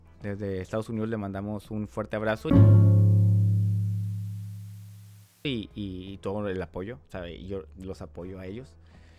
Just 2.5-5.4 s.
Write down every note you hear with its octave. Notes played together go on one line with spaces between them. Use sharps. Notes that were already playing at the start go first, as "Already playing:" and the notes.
G#2 F3 C#4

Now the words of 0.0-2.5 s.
Estados Unidos, le mandamos un fuerte abrazo